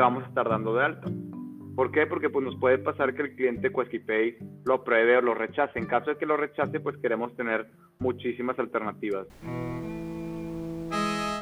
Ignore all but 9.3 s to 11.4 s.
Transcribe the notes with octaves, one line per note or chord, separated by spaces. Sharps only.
B2 E3
A3
G#3 G#4 D#5 E5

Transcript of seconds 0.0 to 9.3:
vamos a estar dando de alta. ¿Por qué? Porque pues nos puede pasar que el cliente QuesquiPay lo apruebe o lo rechace. En caso de que lo rechace, pues queremos tener muchísimas alternativas,